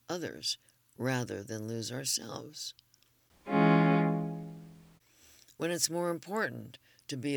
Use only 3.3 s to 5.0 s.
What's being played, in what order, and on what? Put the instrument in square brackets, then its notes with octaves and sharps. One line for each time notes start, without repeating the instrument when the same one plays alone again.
[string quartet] E3 G#3 C#4 F4